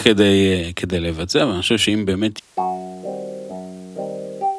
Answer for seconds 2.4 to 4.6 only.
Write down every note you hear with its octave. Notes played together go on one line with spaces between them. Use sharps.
F#2 F#4
D#3 G3 C4
F#2
D#3 G3 C4
G4